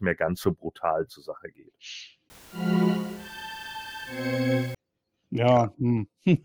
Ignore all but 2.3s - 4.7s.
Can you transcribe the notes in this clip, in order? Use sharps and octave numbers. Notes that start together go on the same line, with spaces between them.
F3 G#3 F#4 B5 F6
A5 G6
B2 C4 C5 G#6 C#7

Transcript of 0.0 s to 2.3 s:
mehr ganz so brutal zur Sache geht.